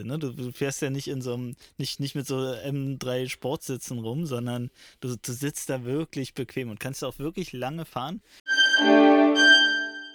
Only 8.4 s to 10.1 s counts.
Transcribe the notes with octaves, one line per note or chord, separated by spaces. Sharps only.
G6
A3 D4 G4
G6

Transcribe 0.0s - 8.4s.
Ne? Du, du fährst ja nicht in so einem, nicht, nicht mit so M3 Sportsitzen rum, sondern du, du sitzt da wirklich bequem und kannst auch wirklich lange fahren.